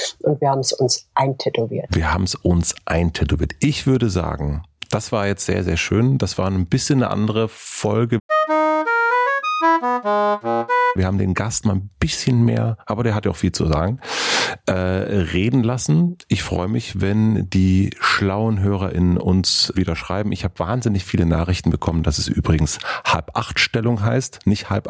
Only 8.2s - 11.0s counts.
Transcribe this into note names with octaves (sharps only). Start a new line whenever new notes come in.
D#5
D#4
A#4
B4
C#5
D#6
E4
B3
G#3
A#2
B4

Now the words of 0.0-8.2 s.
und wir haben es uns eintätowiert. Wir haben es uns eintätowiert. Ich würde sagen, das war jetzt sehr, sehr schön. Das war ein bisschen eine andere Folge.